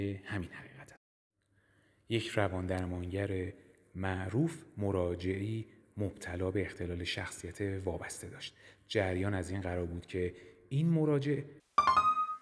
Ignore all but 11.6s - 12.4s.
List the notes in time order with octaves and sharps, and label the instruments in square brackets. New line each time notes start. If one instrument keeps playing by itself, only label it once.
[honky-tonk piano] D6
C6
D#6